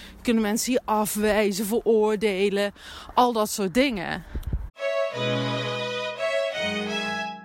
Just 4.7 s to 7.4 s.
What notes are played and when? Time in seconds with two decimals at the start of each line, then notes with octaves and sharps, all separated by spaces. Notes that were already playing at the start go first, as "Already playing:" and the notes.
4.79 C#5 E5
5.14 B2 G#3 C#4 E4 B4 D#5
6.18 C#5 E5
6.53 F#2 D#3 G#3 D#5 F#5
6.88 E5 G#5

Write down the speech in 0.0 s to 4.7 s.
Kunnen mensen je afwijzen, veroordelen, al dat soort dingen.